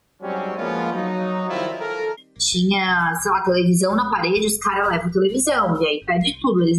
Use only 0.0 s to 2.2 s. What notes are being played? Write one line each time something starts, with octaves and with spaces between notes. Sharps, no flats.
G#2 F#3 G3 C4 C#4
F3 G#3 A#3 B3 C#4 F4
F#3 D#4
D#3 F3 G3 C4 E4 F4
A4 A#4